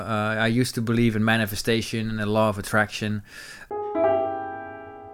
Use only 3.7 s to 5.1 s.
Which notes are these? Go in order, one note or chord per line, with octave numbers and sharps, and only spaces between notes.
G#4
E4
G4